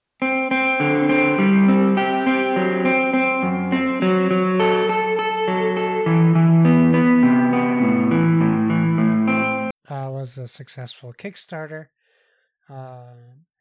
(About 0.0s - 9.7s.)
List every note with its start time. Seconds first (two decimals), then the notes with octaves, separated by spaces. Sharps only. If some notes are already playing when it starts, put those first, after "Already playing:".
0.22 C4
0.51 C4
0.80 D3
1.09 C4
1.39 G3
1.68 C4
1.97 G4
2.27 C4
2.56 F#3
2.85 C4
3.14 C4
3.43 F#2
3.72 C4
4.02 F#3
4.31 F#3
4.60 A4
4.89 A4
5.19 A4
5.48 F#3
5.77 A4
6.06 E3
6.35 E3
6.65 B3
6.94 B3
7.23 C3
7.53 B3
7.82 A2
8.11 E3
8.41 A2
8.70 E3
8.98 A2
9.28 C4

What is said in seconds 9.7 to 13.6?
uh, was a successful Kickstarter. Uh,